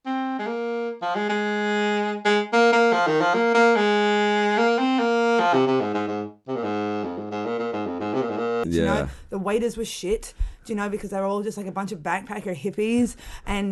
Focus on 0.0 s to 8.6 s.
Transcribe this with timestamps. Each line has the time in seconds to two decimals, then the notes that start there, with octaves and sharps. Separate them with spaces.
0.06 C4
0.39 G#3
0.47 A#3
1.02 F3
1.15 G#3
1.29 G#3
2.25 G#3
2.53 A#3
2.73 A#3
2.93 F3
3.07 D#3
3.21 F3
3.34 A#3
3.54 A#3
3.76 G#3
4.58 A#3
4.79 C4
4.99 A#3
5.40 F3
5.54 C3
5.67 C3
5.81 G#2
5.94 G#2
6.08 G#2
6.48 C3
6.56 A#2
6.63 G#2
7.04 F2
7.18 G#2
7.31 G#2
7.45 A#2
7.59 A#2
7.73 G#2
7.86 F2
8.00 G#2
8.14 C3
8.22 A#2
8.30 G#2
8.37 A#2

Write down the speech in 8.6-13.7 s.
Do you Yeah. know, the waiters were shit. Do you know, because they were all just like a bunch of backpacker hippies and